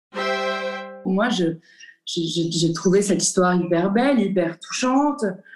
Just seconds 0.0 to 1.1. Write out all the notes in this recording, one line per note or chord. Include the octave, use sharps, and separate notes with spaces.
G3 C5 E5 G5